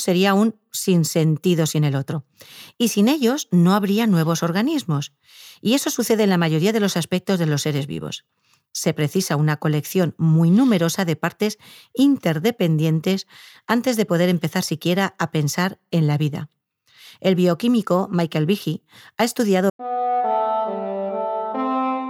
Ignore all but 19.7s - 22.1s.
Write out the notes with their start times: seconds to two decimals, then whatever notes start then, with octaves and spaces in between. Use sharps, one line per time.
19.80 B3
20.24 A3
20.67 G3
21.11 A3
21.54 C4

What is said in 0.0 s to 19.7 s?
sería un sinsentido sin el otro. Y sin ellos no habría nuevos organismos. Y eso sucede en la mayoría de los aspectos de los seres vivos. Se precisa una colección muy numerosa de partes interdependientes antes de poder empezar siquiera a pensar en la vida. El bioquímico Michael Behe ha estudiado